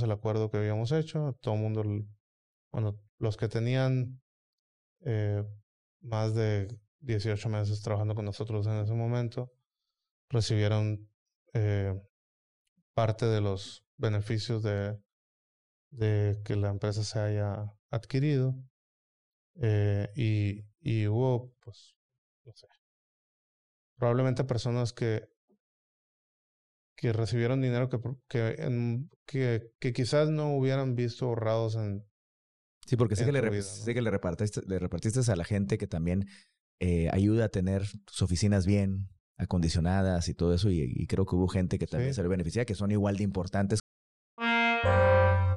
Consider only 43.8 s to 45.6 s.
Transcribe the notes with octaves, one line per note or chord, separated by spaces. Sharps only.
A#3
F#2 G3 C5